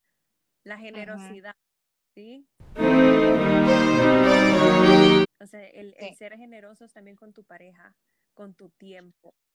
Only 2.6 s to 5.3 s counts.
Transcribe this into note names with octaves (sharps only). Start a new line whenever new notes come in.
E3 A3 C4 D#4
D#3 G3 A#3 D#4
C5
B2 G3 C4 D#4
D5
D#3 F#3 A#3 D#4 C#5
G4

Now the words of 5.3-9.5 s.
O sea, el, ser generosos también con tu pareja, con tu tiempo,